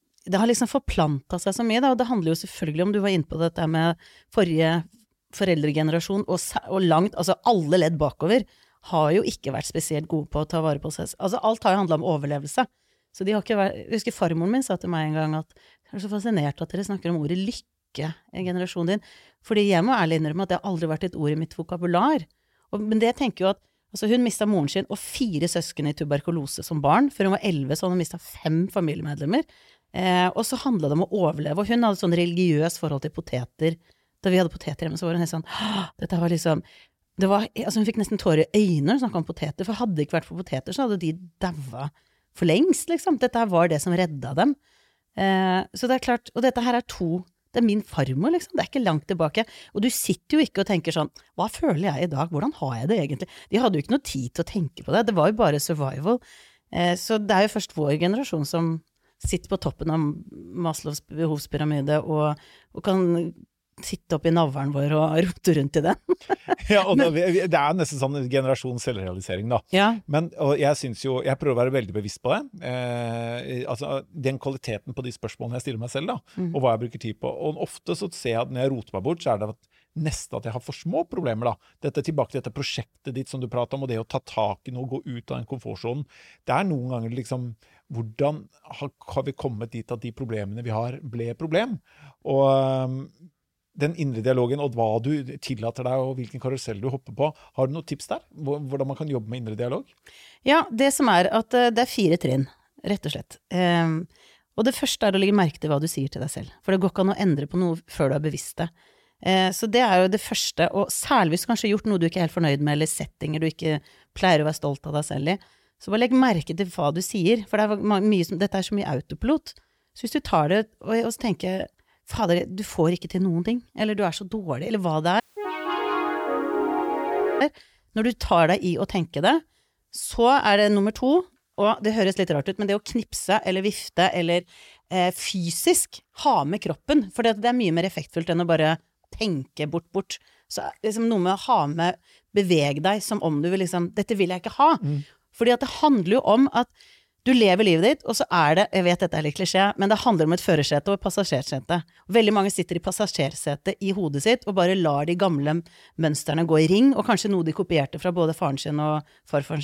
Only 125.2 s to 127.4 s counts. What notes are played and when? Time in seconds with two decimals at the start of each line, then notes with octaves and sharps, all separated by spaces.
125.36 G#4
125.44 D#4 F#4
125.65 F4 G#4
125.78 A#4
125.85 F4 G#4
126.06 D#4 F#4
126.27 C#4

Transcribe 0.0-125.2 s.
Det har liksom forplanta seg så mye, da, og det handler jo selvfølgelig om Du var inne på dette med forrige foreldregenerasjon, og, og langt Altså alle ledd bakover har jo ikke vært spesielt gode på å ta vare på seg Altså alt har jo handla om overlevelse. Så de har ikke vært Jeg husker farmoren min sa til meg en gang at jeg er så fascinert at dere snakker om ordet lykke i generasjonen din. Fordi jeg må ærlig innrømme at det har aldri vært et ord i mitt vokabular. Og, men det tenker jo at altså hun mista moren sin og fire søsken i tuberkulose som barn. Før hun var elleve, så hadde hun mista fem familiemedlemmer. Eh, og så handla det om å overleve. Og hun hadde sånn religiøs forhold til poteter. Da vi hadde poteter hjemme, så var hun helt sånn «Åh, Dette var liksom det var, altså Hun fikk nesten tårer i øynene når hun snakka om poteter, for hadde det ikke vært for poteter, så hadde de daua for lengst, liksom. Dette her var det som redda dem. Eh, så det er klart, og dette her er to Det er min farmor, liksom. Det er ikke langt tilbake. Og du sitter jo ikke og tenker sånn Hva føler jeg i dag? Hvordan har jeg det egentlig? De hadde jo ikke noe tid til å tenke på det. Det var jo bare survival. Eh, så det er jo først vår generasjon som sitter på toppen av Maslows behovspyramide og, og kan sitte oppi navlen vår og rote rundt i den. Ja, og det, det er nesten sånn generasjon selvrealisering, da. Ja. Men og jeg synes jo, jeg prøver å være veldig bevisst på det. Eh, altså Den kvaliteten på de spørsmålene jeg stiller meg selv, da, Mm. og hva jeg bruker tid på. Og ofte så ser jeg at når jeg roter meg bort, så er det at nesten at jeg har for små problemer. da. Dette Tilbake til dette prosjektet ditt som du prater om, og det å ta tak i noe, gå ut av den komfortsonen. Det er noen ganger liksom Hvordan har, har vi kommet dit at de problemene vi har, ble problem? Og øhm, den indre dialogen og hva du tillater deg, og hvilken karusell du hopper på. Har du noen tips der? Hvordan man kan jobbe med indre dialog? Ja, det som er at eh, det er fire trinn, rett og slett. Ehm, og det første er å legge merke til hva du sier til deg selv, for det går ikke an å endre på noe før du er bevisst det. Eh, så det er jo det første, og særlig hvis du kanskje har gjort noe du ikke er helt fornøyd med, eller settinger du ikke pleier å være stolt av deg selv i, så bare legg merke til hva du sier, for det er mye dette er så mye autopilot. Så hvis du tar det og, og tenker fader, du får ikke til noen ting, eller du er så dårlig, eller hva det